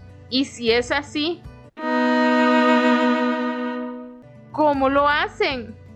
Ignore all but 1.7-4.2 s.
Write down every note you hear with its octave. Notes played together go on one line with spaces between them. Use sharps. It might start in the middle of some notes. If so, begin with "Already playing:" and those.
B3 D#4